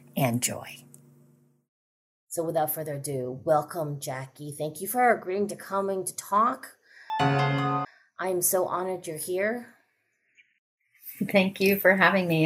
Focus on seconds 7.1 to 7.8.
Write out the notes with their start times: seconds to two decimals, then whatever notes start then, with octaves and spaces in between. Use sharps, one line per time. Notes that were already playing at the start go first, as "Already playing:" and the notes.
Already playing: A5
7.19 C#3 F#5
7.39 C5
7.58 D#6